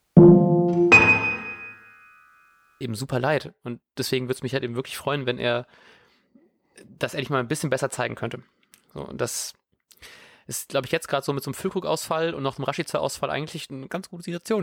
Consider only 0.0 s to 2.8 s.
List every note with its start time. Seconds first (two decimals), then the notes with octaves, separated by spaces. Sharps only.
0.17 F3
0.92 D#7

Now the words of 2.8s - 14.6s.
eben super leid. Und deswegen würde es mich halt eben wirklich freuen, wenn er das endlich mal ein bisschen besser zeigen könnte. So, und das ist, glaube ich, jetzt gerade so mit so einem Füllkrug-Ausfall und noch einem Rashica-Ausfall eigentlich eine ganz gute Situation,